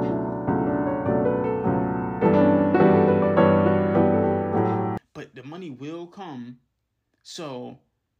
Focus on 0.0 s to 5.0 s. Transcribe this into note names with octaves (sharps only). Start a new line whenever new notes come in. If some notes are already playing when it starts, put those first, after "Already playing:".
Already playing: C#2 B2 F#3 A3 D4
E4
D4
C#2 B2 F#3 A3
E4
D4
C#5
C#2 B2 F#3 A3 D5
B4
A4
C#2 B2 F#3 A3
G2 E3 G3 B3 A4
D4
C#4
F#4
G2 E3 G3 B3 G4
A4
B4
D5
G2 E3 G3 B3 C#5
F#4
G2 E3 G3 B3 G4
A4
G4
A2 F#3 A3 G4
G4